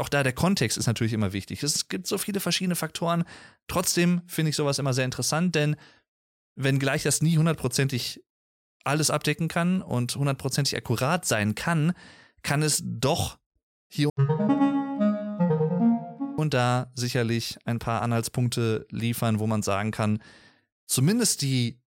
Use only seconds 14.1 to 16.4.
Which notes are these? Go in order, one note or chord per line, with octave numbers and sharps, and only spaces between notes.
C#3
D#3
G#3
C#4
C#4
G#3
F3
D#3
D#3
F3
A#3
C#4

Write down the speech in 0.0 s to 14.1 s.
auch da der Kontext ist natürlich immer wichtig. Es gibt so viele verschiedene Faktoren. Trotzdem finde ich sowas immer sehr interessant, denn wenn gleich das nie hundertprozentig alles abdecken kann und hundertprozentig akkurat sein kann, kann es doch hier